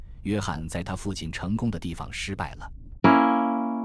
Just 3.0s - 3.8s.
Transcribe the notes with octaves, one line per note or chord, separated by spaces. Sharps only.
A#3 C#4 E4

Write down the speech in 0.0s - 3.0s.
约翰在他父亲成功的地方失败了。